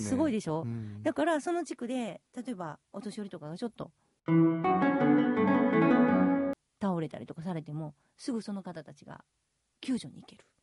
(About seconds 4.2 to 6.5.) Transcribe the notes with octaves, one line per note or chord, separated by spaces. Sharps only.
E3
F#2 F#4
C#4
D3 B3
B3
G2 A3
C#4
B3
E3 A3
C#4
B3
F#2 C#4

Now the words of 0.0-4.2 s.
すごいでしょ？うんだから、その地区で、例えば、お年寄りとかがちょっと